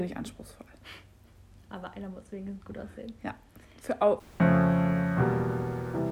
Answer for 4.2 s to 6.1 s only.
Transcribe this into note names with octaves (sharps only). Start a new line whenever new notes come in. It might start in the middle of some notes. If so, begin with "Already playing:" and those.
F2 C#3 F3 A3 C#4
E2 B2 G3 A#3
C3 E3 G3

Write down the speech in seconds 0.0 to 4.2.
nicht anspruchsvoll. Aber einer muss wenigstens gut aussehen. Für Au